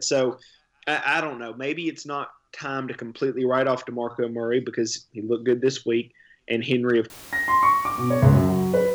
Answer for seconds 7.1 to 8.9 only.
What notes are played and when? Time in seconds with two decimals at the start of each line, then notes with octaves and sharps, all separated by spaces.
7.33 A#6
7.48 C6
7.63 C#6
7.85 D6
7.98 B2
8.10 C#5
8.22 C#2
8.34 F#2
8.48 F#3
8.74 B4